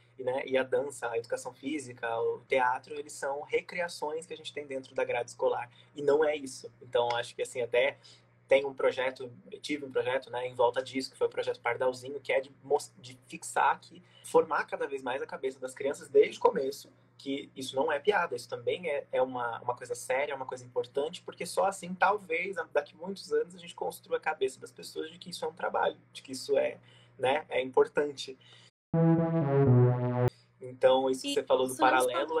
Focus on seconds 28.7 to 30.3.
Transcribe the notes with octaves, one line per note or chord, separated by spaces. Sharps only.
E3
E3
C#3
B2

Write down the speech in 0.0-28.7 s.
E, né, e a dança, a educação física, o teatro, eles são recreações que a gente tem dentro da grade escolar. E não é isso. Então, acho que assim, até tem um projeto, tive um projeto né, em volta disso, que foi o projeto Pardalzinho, que é de, de fixar aqui, formar cada vez mais a cabeça das crianças desde o começo, que isso não é piada, isso também é, é uma, uma coisa séria, é uma coisa importante, porque só assim, talvez, daqui a muitos anos, a gente construa a cabeça das pessoas de que isso é um trabalho, de que isso é, né, é importante.